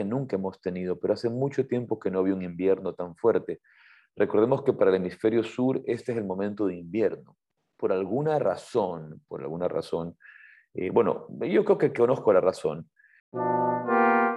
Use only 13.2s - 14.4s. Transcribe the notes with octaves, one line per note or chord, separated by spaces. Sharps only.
B2 F3 D4
A#3 B3 F4 G4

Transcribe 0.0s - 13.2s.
nunca hemos tenido, pero hace mucho tiempo que no había un invierno tan fuerte. Recordemos que para el hemisferio sur este es el momento de invierno. Por alguna razón, por alguna razón, eh, bueno, yo creo que conozco la razón.